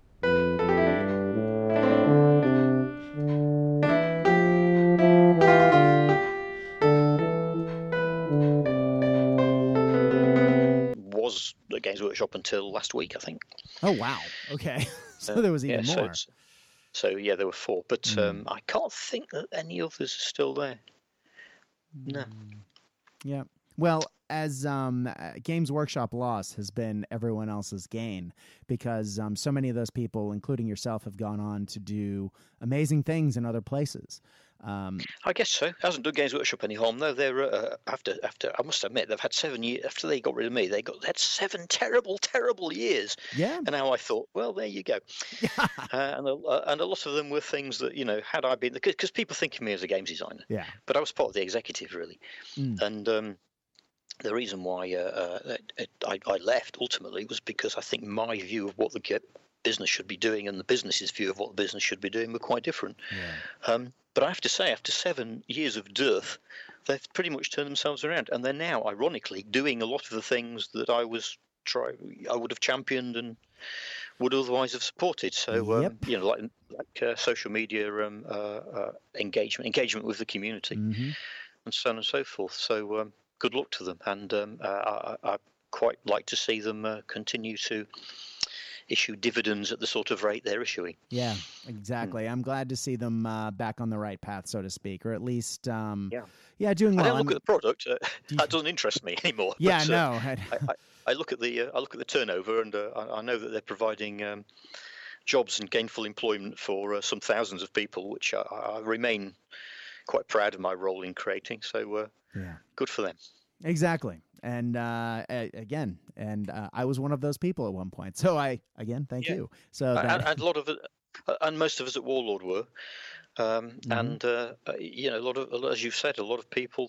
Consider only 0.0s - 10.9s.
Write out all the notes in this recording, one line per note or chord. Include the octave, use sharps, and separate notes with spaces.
F2 B4
F2 A4
G4
E4
D4
G2
A2
E4
D4
C4
D4
D3
C3 D4
D3
D4
E3 E4
F3 G4
F3 E4
E3
G4
F4
F4
D3 F4
G4
D3 A4
E3 A4
E3
B4
D3
C3 D5
D5
C5
A4
B3
C3 B3
B3
B3
B3